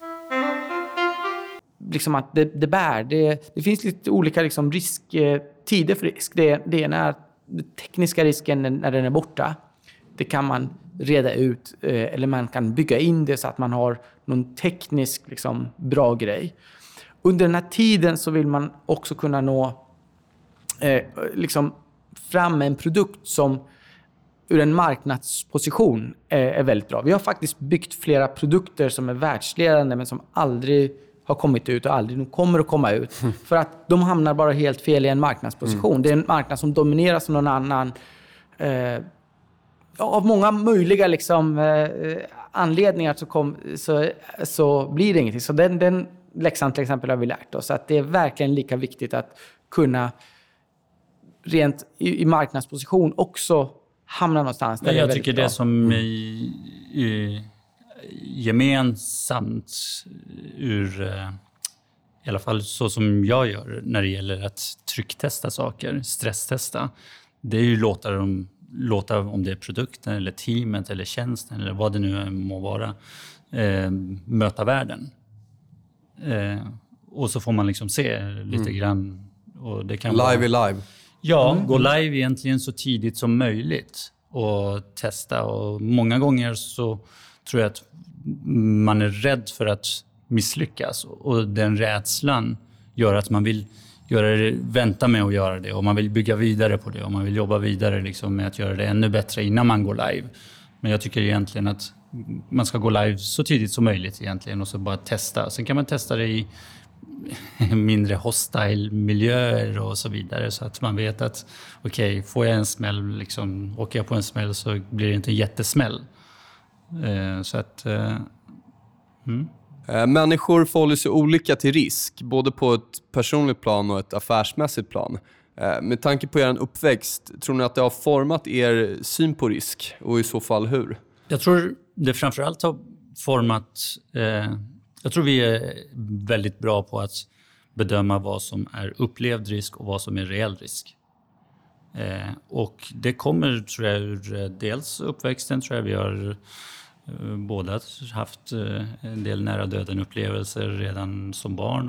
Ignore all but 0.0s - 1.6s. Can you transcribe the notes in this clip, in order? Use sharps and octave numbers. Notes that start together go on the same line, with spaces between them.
E4
C4
D4
F4
F4
G4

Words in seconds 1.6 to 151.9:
liksom att det, det bär. Det, det finns lite olika liksom risk eh, tider för risk. Det, det är den tekniska risken när den är borta. Det kan man reda ut eh, eller man kan bygga in det så att man har någon teknisk liksom, bra grej. Under den här tiden så vill man också kunna nå eh, liksom, fram med en produkt som ur en marknadsposition är, är väldigt bra. Vi har faktiskt byggt flera produkter som är världsledande men som aldrig har kommit ut och aldrig kommer att komma ut. För att de hamnar bara helt fel i en marknadsposition. Det är en marknad som domineras av någon annan. Eh, av många möjliga liksom, eh, anledningar så, kom, så, så blir det ingenting. Så den, den läxan till exempel har vi lärt oss. Att det är verkligen lika viktigt att kunna rent i, i marknadsposition också hamna någonstans. Där Men det är jag tycker bra. det som i, i, gemensamt ur, eh, i alla fall så som jag gör när det gäller att trycktesta saker, stresstesta, det är ju låta dem låta, om det är produkten, eller teamet, eller tjänsten, eller vad det nu må vara, eh, möta världen. Eh, och så får man liksom se lite grann. Och det kan vara, Live är live. Ja, gå live egentligen så tidigt som möjligt och testa. Och många gånger så tror jag att man är rädd för att misslyckas och den rädslan gör att man vill göra det, vänta med att göra det och man vill bygga vidare på det och man vill jobba vidare liksom med att göra det ännu bättre innan man går live. Men jag tycker egentligen att man ska gå live så tidigt som möjligt egentligen och så bara testa. Sen kan man testa det i mindre hostile miljöer och så vidare. Så att man vet att okej, okay, får jag en smäll, liksom, åker jag på en smäll så blir det inte en jättesmäll. Eh, så att... Eh, mm. Eh, Människor förhåller sig olika till risk, både på ett personligt plan och ett affärsmässigt plan. Med tanke på er uppväxt, tror ni att det har format er syn på risk? Och i så fall hur? Jag tror det framförallt har format... Eh, jag tror vi är väldigt bra på att bedöma vad som är upplevd risk och vad som är reell risk. Eh, och det kommer, tror jag, ur dels uppväxten. tror jag Vi har Eh, båda haft eh, en del nära döden-upplevelser redan som barn.